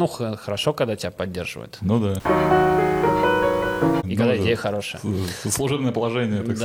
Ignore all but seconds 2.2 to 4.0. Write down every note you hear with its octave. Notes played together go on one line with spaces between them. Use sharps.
D#2 D#3 F#3 D#4
F#4
G#4
G#2 F#3 A#4
B4
C#5
B4
C#3 E3 A#4